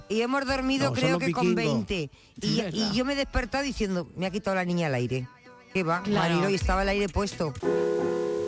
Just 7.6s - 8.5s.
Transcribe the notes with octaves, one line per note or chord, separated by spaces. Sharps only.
F3 G#3 B3
F3 G#3 B3